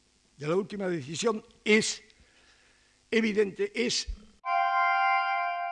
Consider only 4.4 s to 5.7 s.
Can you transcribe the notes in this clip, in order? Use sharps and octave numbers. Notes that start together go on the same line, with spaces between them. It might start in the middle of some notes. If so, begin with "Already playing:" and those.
F5 G5 C6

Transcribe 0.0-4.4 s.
de la última decisión, es evidente, es